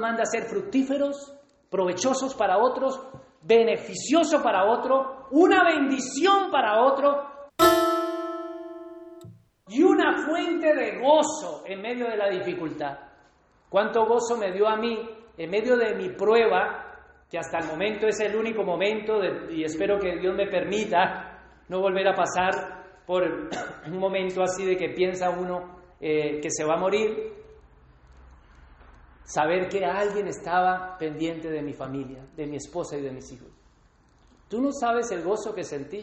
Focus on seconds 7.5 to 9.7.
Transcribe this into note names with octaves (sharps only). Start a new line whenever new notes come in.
E4 F4 A4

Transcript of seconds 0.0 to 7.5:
manda a ser fructíferos, provechosos para otros, beneficioso para otro, una bendición para otro